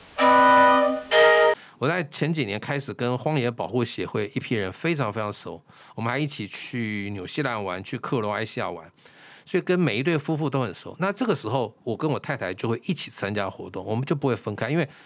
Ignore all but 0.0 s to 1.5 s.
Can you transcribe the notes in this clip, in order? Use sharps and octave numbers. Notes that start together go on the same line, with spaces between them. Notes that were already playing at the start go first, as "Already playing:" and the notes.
C4 B4 D5 D#5
G#4 A#4 D#5